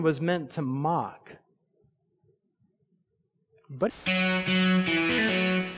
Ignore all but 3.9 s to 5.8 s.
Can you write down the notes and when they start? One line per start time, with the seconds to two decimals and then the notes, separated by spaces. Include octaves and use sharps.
4.07 F#3
4.47 F#3
4.87 E3
5.09 B3
5.18 A3
5.28 F#3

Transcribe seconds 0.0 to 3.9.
was meant to mock. But